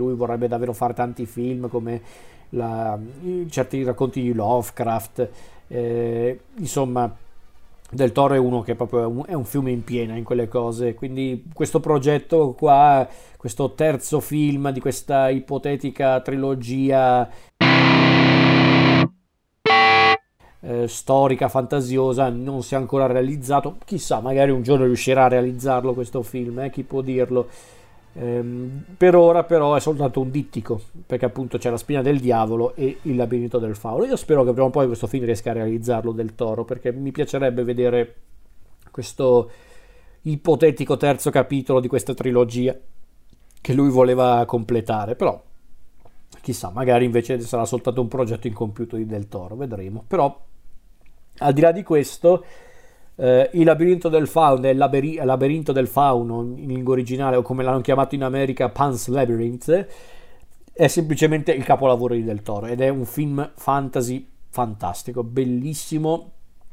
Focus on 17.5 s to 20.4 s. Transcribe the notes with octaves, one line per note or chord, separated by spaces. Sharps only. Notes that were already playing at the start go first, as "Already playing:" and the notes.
C3 E3
A4 G5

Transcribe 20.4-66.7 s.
eh, storica, fantasiosa, non si è ancora realizzato. Chissà, magari un giorno riuscirà a realizzarlo questo film, eh? chi può dirlo. Ehm, per ora però è soltanto un dittico, perché appunto c'è la spina del diavolo e il labirinto del fauno. Io spero che prima o poi questo film riesca a realizzarlo del toro, perché mi piacerebbe vedere questo ipotetico terzo capitolo di questa trilogia che lui voleva completare, però chissà, magari invece sarà soltanto un progetto incompiuto di Del Toro, vedremo. Però al di là di questo, eh, il labirinto del fauno, il laberi- labirinto del fauno in lingua originale, o come l'hanno chiamato in America, Pan's Labyrinth, è semplicemente il capolavoro di Del Toro ed è un film fantasy fantastico, bellissimo,